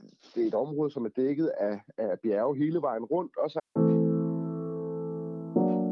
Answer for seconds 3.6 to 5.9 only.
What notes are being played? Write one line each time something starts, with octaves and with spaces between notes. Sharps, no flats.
E3 A3 C4
F#3 A#3 D4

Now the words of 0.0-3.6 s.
det er et område, som er dækket af, af bjerge hele vejen rundt, og så